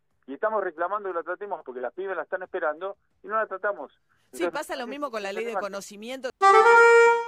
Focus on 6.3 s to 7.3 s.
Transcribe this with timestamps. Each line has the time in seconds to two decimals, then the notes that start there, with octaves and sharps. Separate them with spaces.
6.42 G4
6.53 A4
6.64 A#4
6.75 A#4